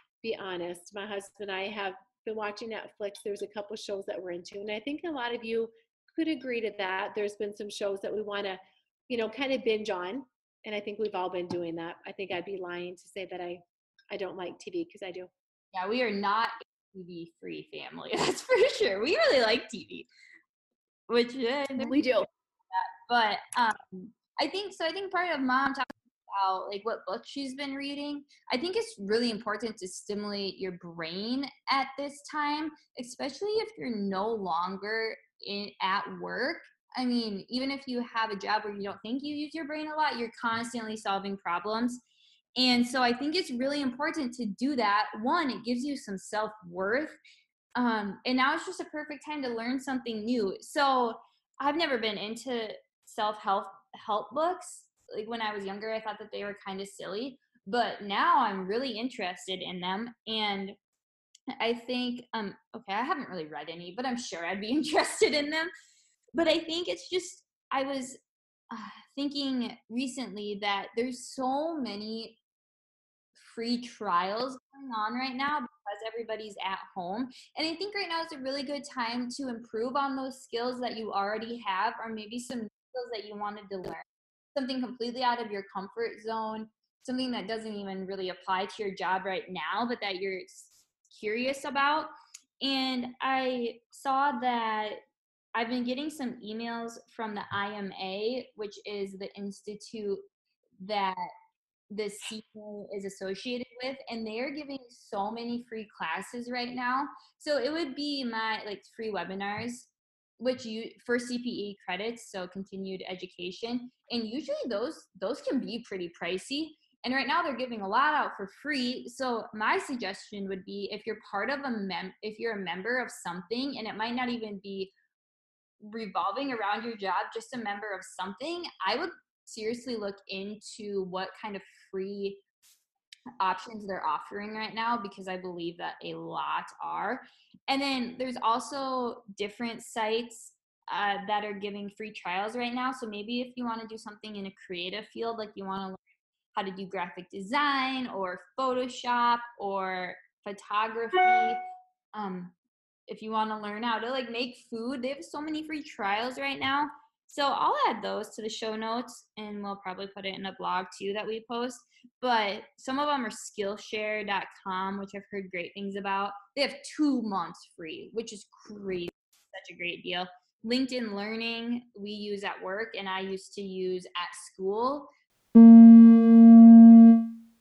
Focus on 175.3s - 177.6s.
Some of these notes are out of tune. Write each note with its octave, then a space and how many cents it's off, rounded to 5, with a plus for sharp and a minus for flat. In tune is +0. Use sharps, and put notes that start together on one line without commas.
A#3 -30